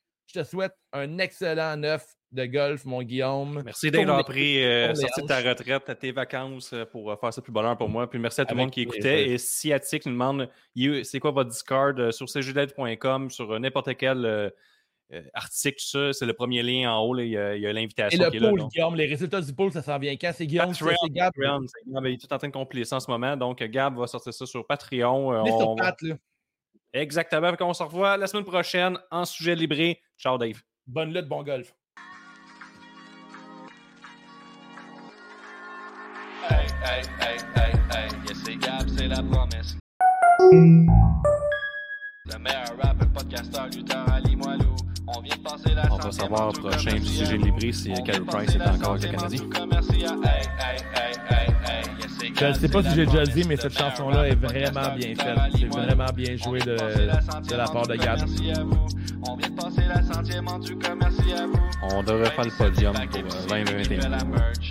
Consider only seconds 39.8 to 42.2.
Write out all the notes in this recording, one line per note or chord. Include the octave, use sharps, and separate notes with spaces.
F#5
F5
F#4
E3
A1
D2
D5
G#6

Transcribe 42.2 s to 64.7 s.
Le meilleur rapper, podcasteur, lutteur, Ali Moilou. On vient de passer la On va savoir au prochain sujet libré si Carey Price est encore avec le Canadien? Je ne sais pas si j'ai déjà dit, mais cette chanson-là est vraiment bien faite. C'est vraiment bien joué de, de la part de Gab. On vient de passer la centième en tout cas, merci à vous. On devrait faire le podium pour 2021.